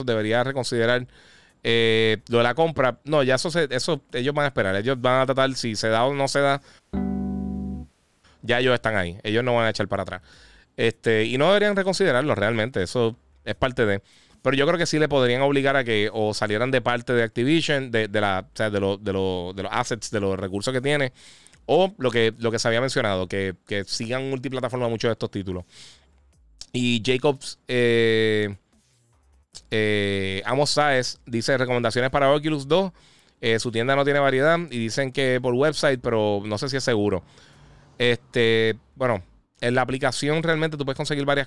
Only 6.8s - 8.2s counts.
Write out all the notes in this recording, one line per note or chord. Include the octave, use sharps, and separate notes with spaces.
D2 G3 B3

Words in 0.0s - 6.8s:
debería reconsiderar eh, lo de la compra? No, ya eso, eso ellos van a esperar. Ellos van a tratar, si se da o no se da,